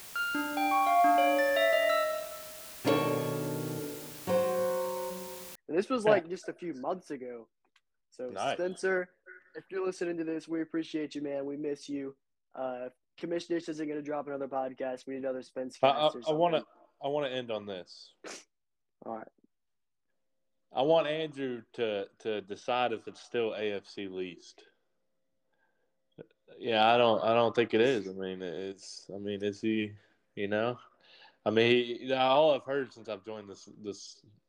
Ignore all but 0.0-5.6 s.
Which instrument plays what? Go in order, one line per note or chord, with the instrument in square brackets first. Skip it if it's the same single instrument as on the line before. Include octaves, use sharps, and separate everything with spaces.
[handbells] F6
D4
G5
C#6
F5
D4
C#5
A6
E5
D#5
E6
[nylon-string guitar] B2 D#3 D4 E4 A4 C#5
F#3 C5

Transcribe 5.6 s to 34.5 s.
And this was like just a few months ago. So Nice. Spencer, if you're listening to this, we appreciate you, man. We miss you. Uh Commissioner isn't going to drop another podcast. We need another Spence I, want to. I want to end on this. All right. I want Andrew to to decide if it's still AFC least. Yeah, I don't. I don't think it is. I mean, it's. I mean, is he? You know, I mean, he, all I've heard since I've joined this this